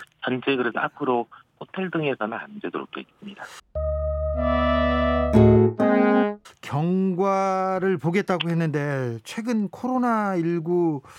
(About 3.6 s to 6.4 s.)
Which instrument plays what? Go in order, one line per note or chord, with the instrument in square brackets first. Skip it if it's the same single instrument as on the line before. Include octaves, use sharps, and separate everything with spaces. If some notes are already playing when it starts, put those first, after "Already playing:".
[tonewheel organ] D2 D#5
[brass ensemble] B3 D5 E5
[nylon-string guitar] A2 F#4 G#4
[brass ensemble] G#3 [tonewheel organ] A#3 C4 G5 [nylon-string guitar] D#5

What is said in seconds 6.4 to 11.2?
경과를 보겠다고 했는데 최근 코로나 19